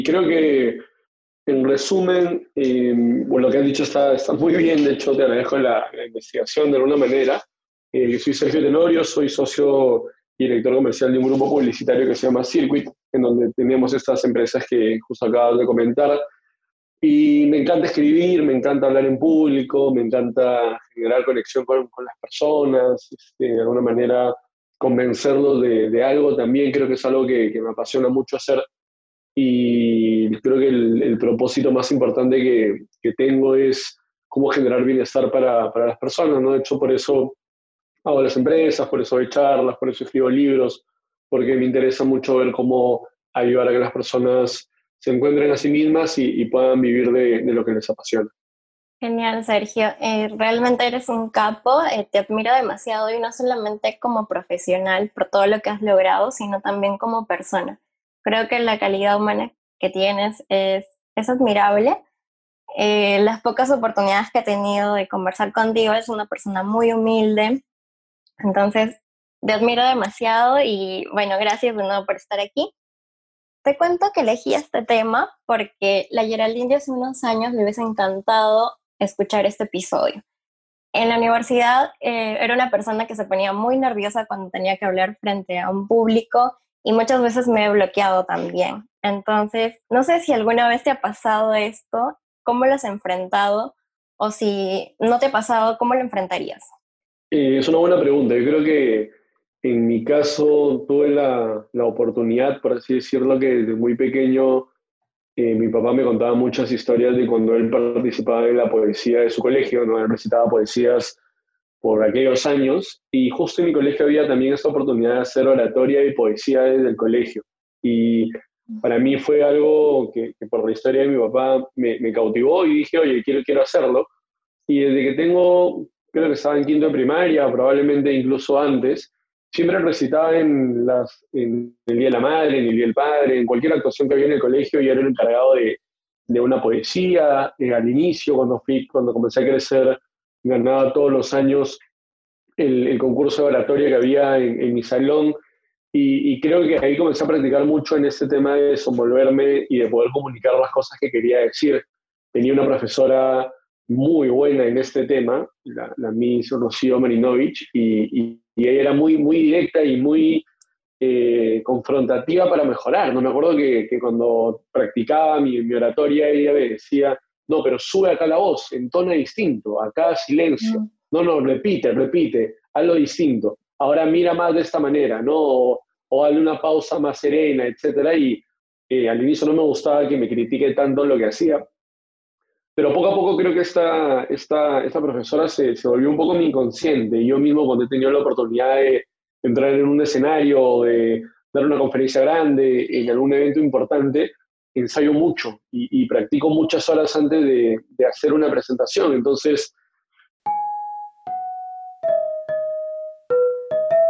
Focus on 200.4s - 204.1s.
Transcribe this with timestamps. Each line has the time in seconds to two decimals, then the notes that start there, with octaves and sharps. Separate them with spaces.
200.46 G#5
201.27 F#5
202.03 E5
202.08 D#5
202.49 D#5
203.30 B4
203.71 D#5
203.91 E5